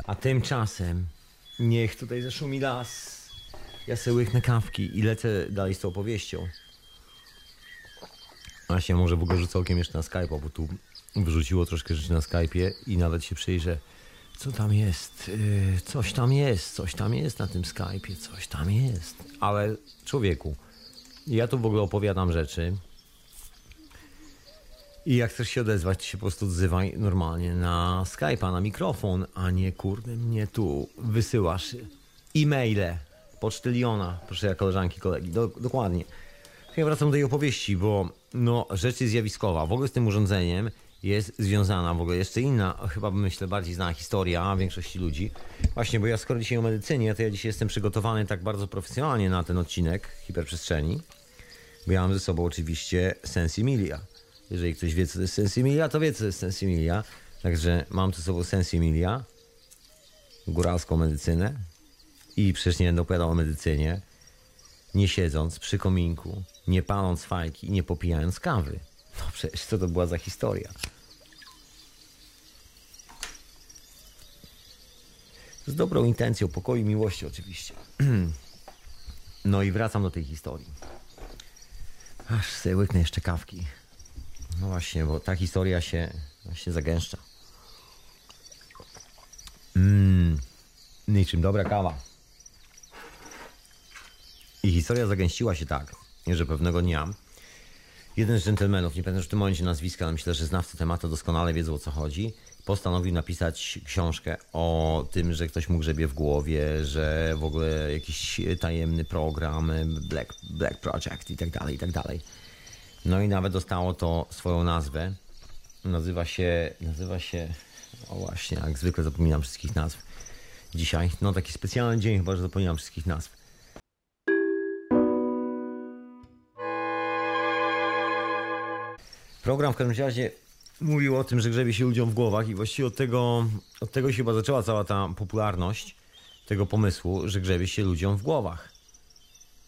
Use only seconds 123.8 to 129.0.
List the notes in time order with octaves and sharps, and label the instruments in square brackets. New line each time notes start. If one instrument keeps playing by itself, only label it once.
[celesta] E4 G4 G#6
[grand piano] B3 [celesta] D#4 F#4 D5
[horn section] A2 B4 D5 G#5 C6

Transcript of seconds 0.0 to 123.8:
A tymczasem niech tutaj zeszumi las. Ja sobie łyknę kawki i lecę dalej z tą opowieścią. A się może w ogóle rzucę okiem jeszcze na Skype'a, bo tu wrzuciło troszkę rzeczy na Skype'ie i nawet się przyjrzę, co tam jest? Yy, coś tam jest, coś tam jest na tym Skype'ie, coś tam jest. Ale człowieku, ja tu w ogóle opowiadam rzeczy. I jak chcesz się odezwać, to się po prostu odzywaj normalnie na Skype'a, na mikrofon, a nie kurde mnie tu wysyłasz e-maile, pocztyliona, proszę ja koleżanki, kolegi, do, dokładnie. Ja wracam do tej opowieści, bo no, rzecz jest zjawiskowa. W ogóle z tym urządzeniem jest związana w ogóle jeszcze inna, chyba myślę bardziej znana historia większości ludzi. Właśnie, bo ja skoro dzisiaj o medycynie, to ja dzisiaj jestem przygotowany tak bardzo profesjonalnie na ten odcinek hiperprzestrzeni, bo ja mam ze sobą oczywiście Sensimilia. Jeżeli ktoś wie, co to jest Sensimilia, to wie, co to jest Sensimilia. Także mam ze sobą Sensimilia, góralską medycynę i przecież nie będę opowiadał o medycynie, nie siedząc przy kominku, nie paląc fajki i nie popijając kawy. No przecież co to była za historia? Z dobrą intencją, pokoju i miłości oczywiście. No i wracam do tej historii. Aż sobie łyknę jeszcze kawki. No właśnie, bo ta historia się właśnie zagęszcza. Mmm, niczym dobra kawa. I historia zagęściła się tak, że pewnego dnia jeden z dżentelmenów, nie pamiętam już w tym momencie nazwiska, ale myślę, że znawcy tematu doskonale wiedzą o co chodzi, postanowił napisać książkę o tym, że ktoś mu grzebie w głowie, że w ogóle jakiś tajemny program, Black, Black Project i tak dalej, i tak dalej. No i nawet dostało to swoją nazwę. Nazywa się, nazywa się, o właśnie, jak zwykle zapominam wszystkich nazw dzisiaj. No taki specjalny dzień chyba, że zapominam wszystkich nazw.